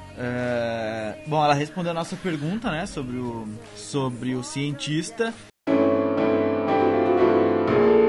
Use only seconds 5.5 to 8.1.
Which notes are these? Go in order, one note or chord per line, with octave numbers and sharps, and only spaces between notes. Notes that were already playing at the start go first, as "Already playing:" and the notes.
G2 E3 A3 C4 C#4 E4
G2 E3 A3 C4 E4
G2 E3 A3 C4 E4 G4
F#4
F4
F#4
G2 E3 A3 C4 E4 F#4
A#1 A#2 F3 A#3 G#4
A4